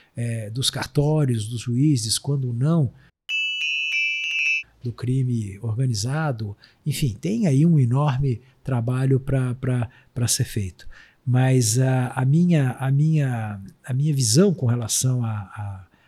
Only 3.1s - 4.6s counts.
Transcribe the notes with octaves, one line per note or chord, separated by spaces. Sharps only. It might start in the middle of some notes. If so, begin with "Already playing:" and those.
E7 F#7
D#7 F7
D7 E7
F7
E7
D#7
D7 E7